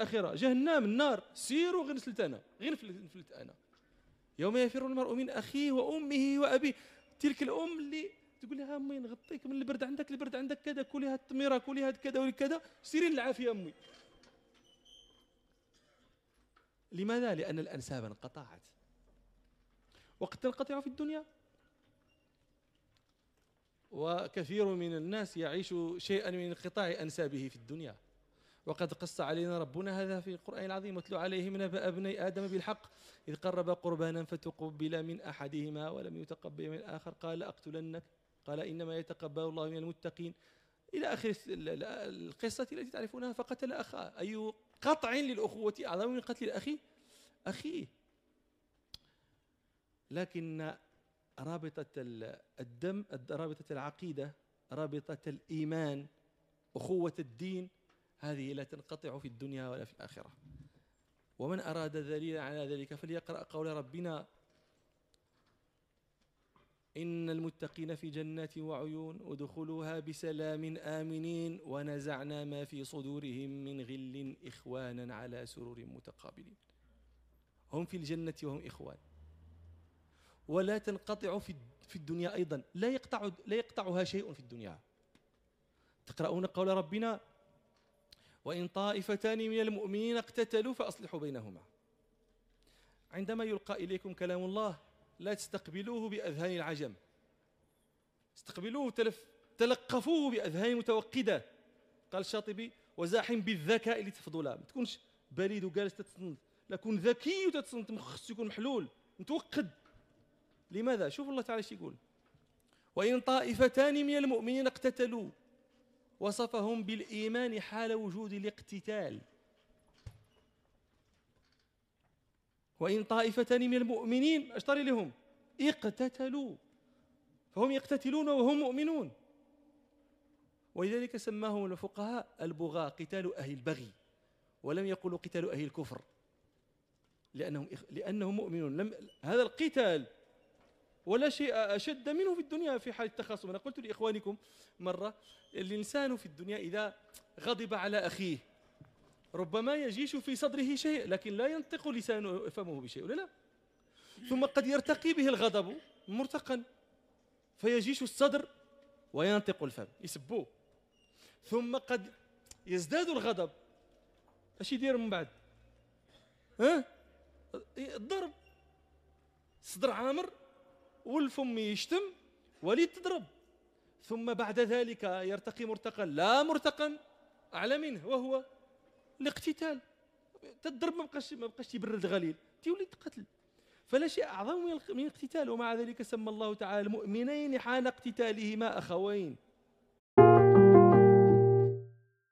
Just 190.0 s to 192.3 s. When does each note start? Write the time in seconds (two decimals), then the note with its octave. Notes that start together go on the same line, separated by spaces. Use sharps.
190.17 A#2 F4 G#4
190.37 G4
190.55 G3 G4
190.74 F4
190.92 A#2 G4
191.30 A#2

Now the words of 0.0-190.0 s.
الآخرة جهنم النار. سيروا غير نفلت أنا غير نفلت أنا. يوم يفر المرء من أخيه وأمه وأبيه. تلك الأم اللي تقول لها أمي نغطيك من البرد عندك البرد عندك كذا كلي هاد التميرة كلي هاد كذا وكذا. سيري العافية أمي. لماذا؟ لأن الأنساب انقطعت. وقد تنقطع في الدنيا. وكثير من الناس يعيش شيئا من انقطاع أنسابه في الدنيا. وقد قص علينا ربنا هذا في القرآن العظيم واتلو عليهم نبأ ابني آدم بالحق. إذ قرب قربانا فتقبل من أحدهما ولم يتقبل من الآخر. قال لأقتلنك قال إنما يتقبل الله من المتقين. إلى آخر القصة التي تعرفونها فقتل أخاه أي قطع للأخوة أعظم من قتل الأخ أخيه لكن رابطة الدم رابطة العقيدة رابطة الإيمان أخوة الدين هذه لا تنقطع في الدنيا ولا في الآخرة. ومن أراد دليلا على ذلك فليقرأ قول ربنا إن المتقين في جنات وعيون ادخلوها بسلام آمنين ونزعنا ما في صدورهم من غل إخوانا على سرور متقابلين. هم في الجنة وهم إخوان. ولا تنقطع في في الدنيا أيضا. لا يقطع لا يقطعها شيء في الدنيا. تقرؤون قول ربنا وإن طائفتان من المؤمنين اقتتلوا فأصلحوا بينهما. عندما يلقى إليكم كلام الله لا تستقبلوه بأذهان العجم. استقبلوه تلف تلقفوه بأذهان متوقدة. قال الشاطبي وزاحم بالذكاء لتفضلا. ما تكونش بريد وجالس تتصنت. لا كون ذكي وتتصنت مخك يكون محلول متوقد. لماذا؟ شوف الله تعالى إيش يقول. وإن طائفتان من المؤمنين اقتتلوا وصفهم بالإيمان حال وجود الاقتتال. وإن طائفتان من المؤمنين أشتري لهم اقتتلوا. فهم يقتتلون وهم مؤمنون. ولذلك سماهم الفقهاء البغاة قتال أهل البغي. ولم يقولوا قتال أهل الكفر. لأنهم لأنهم مؤمنون. لم هذا القتال ولا شيء أشد منه في الدنيا في حال التخاصم. أنا قلت لإخوانكم مرة الإنسان في الدنيا إذا غضب على أخيه ربما يجيش في صدره شيء لكن لا ينطق لسانه فمه بشيء ولا لا؟ ثم قد يرتقي به الغضب مرتقا فيجيش الصدر وينطق الفم يسبوه. ثم قد يزداد الغضب. اش يدير من بعد؟ ها؟ الضرب صدر عامر والفم يشتم وليد تضرب ثم بعد ذلك يرتقي مرتقا لا مرتقا أعلى منه وهو الاقتتال. تضرب ما بقاش ما بقاش يبرد غليل تولي تقتل. فلا شيء أعظم من الاقتتال ومع ذلك سمى الله تعالى المؤمنين حال اقتتالهما أخوين.